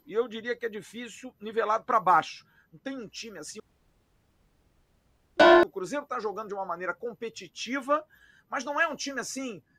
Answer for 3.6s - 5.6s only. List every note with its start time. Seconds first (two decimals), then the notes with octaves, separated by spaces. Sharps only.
5.40 A3 E4 F4 F#5